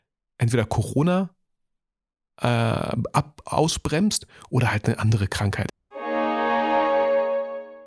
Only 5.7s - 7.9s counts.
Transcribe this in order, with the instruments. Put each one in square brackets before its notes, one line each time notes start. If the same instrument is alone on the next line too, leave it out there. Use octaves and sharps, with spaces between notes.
[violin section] A#3 D#4 G#4 C#5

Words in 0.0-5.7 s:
entweder Corona äh, ab, ausbremst oder halt eine andere Krankheit.